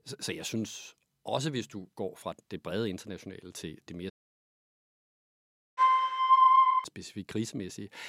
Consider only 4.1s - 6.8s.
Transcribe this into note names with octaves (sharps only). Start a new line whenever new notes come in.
C6